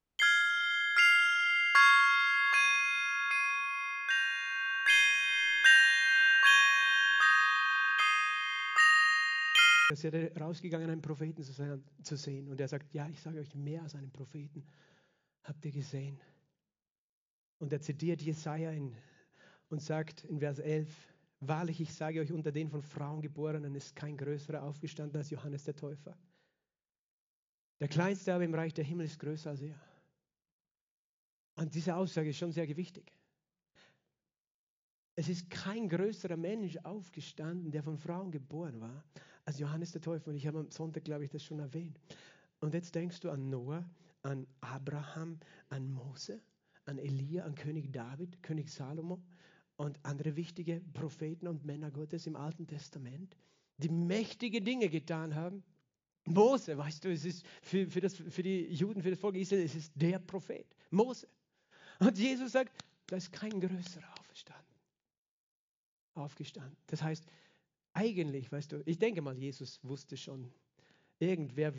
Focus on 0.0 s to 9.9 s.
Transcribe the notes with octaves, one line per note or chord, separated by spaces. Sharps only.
F6 G#6 C7 G7
F6 C7 F7
C#6 F6 G#6 C7
C#6 G#6 D#7
F6 C7 D#7
G6 A#6 F7
G#6 C7 D#7 G7
G6 A#6 F7
C#6 G#6 D#7 G7
D#6 G6 A#6
D#6 G6 C7 D#7 G7
D#6 A#6 F7
F6 C7 D#7 G7